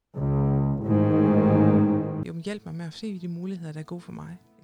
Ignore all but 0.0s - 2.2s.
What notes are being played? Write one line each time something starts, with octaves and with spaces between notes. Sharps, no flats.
C#2
A1 G#2 D#3